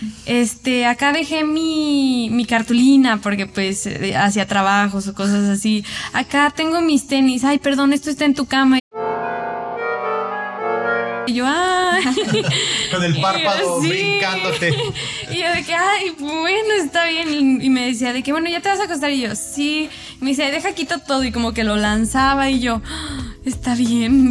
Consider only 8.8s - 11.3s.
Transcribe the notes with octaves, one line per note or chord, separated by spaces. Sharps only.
E2 C3 F3 A#3 A4
B4
B2 G3 B3 A#4
A4
G#4
A#2 F#3 A#3 A4
A#4
A#4
B4